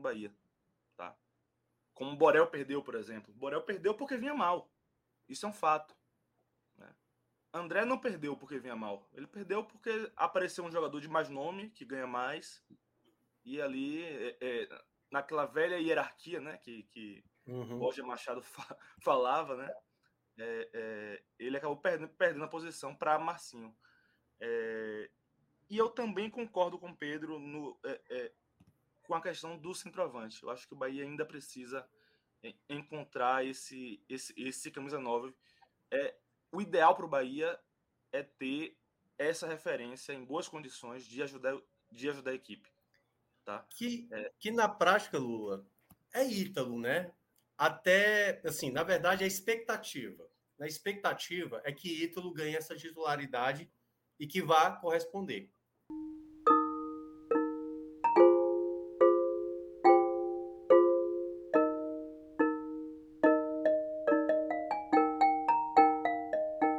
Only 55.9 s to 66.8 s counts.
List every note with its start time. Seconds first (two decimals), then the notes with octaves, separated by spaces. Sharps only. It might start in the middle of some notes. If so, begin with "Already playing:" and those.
Already playing: D#4
56.47 D#4 A#4 D#6
57.31 D#4 A#4
58.04 A#5
58.16 F4 G#4 C5 G#5
59.01 F4 G#4 C5
59.84 F4 G#4 C5 G5
60.70 F4 G#4 C5
61.54 D#4 A#4 D#5
62.39 D#4 A#4
63.23 D#4 A#4 D#5
63.65 D#5
64.07 D#4 A#4 D5
64.29 D#5
64.50 F5
64.71 G#5
64.93 D#4 A#4 G5
65.21 G5
65.48 A#5
65.77 D#4 A#4 G5
66.05 F5
66.33 D#5
66.62 D#4 A#4 G5